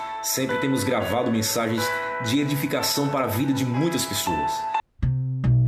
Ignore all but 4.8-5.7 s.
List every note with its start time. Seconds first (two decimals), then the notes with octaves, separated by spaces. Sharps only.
5.02 C3
5.44 B1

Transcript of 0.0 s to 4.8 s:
Sempre temos gravado mensagens de edificação para a vida de muitas pessoas.